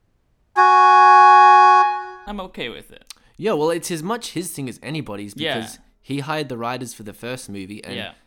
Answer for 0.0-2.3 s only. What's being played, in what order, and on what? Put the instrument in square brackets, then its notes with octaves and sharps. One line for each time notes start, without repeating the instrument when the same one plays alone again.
[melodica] F#4 [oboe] G#5